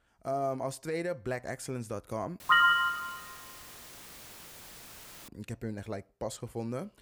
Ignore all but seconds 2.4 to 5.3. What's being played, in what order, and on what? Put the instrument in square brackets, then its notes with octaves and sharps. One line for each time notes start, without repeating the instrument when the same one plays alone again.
[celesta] C6 D#6 F6 A#6 F#7